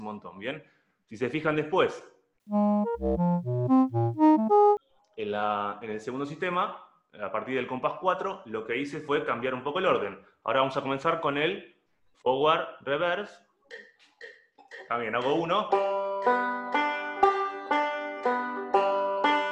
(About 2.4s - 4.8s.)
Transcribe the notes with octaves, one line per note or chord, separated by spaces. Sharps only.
G#3
A#4
C2
F3
B2
C4
A#2
D#4
A3
G#4